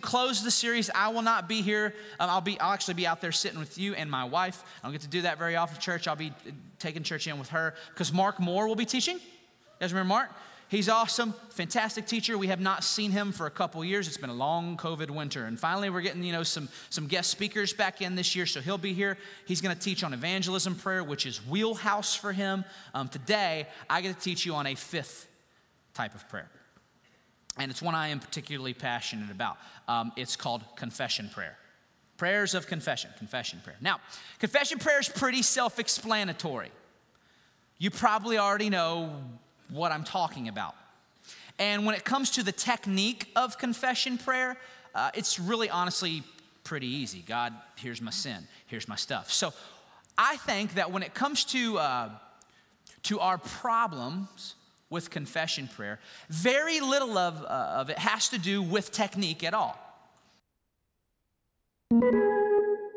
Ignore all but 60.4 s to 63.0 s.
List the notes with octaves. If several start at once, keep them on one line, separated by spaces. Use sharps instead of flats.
A#3
B4
G#4